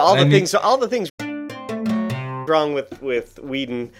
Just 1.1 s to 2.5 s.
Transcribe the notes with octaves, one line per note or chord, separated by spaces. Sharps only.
D4
C4
A3
G3
F#3
C3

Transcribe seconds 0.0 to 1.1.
all I the mean- things all the things